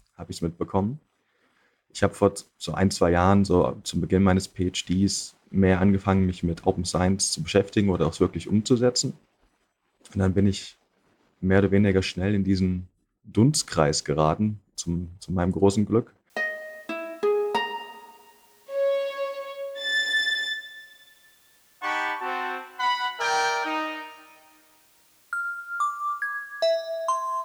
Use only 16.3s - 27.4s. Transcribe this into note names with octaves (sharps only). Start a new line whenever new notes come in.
D#5
E4
G#4
A#5
C#5
A6
D#4 G4 F#5 A5 B5 C#6
C4 F#4 A5
F#5 B5
A#4 D5 E5 G5
D#4
F6
D6
G#6
E5
C6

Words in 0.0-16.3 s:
habe ich es mitbekommen ich habe vor so ein, zwei Jahren, so zum Beginn meines PhDs, mehr angefangen, mich mit Open Science zu beschäftigen oder auch wirklich umzusetzen. Und dann bin ich mehr oder weniger schnell in diesen Dunstkreis geraten, zum, zu meinem großen Glück,